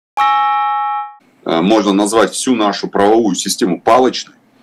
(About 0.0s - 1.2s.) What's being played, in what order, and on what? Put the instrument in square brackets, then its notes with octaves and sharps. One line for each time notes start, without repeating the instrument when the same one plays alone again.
[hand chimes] G#5 C#6 E6 A#6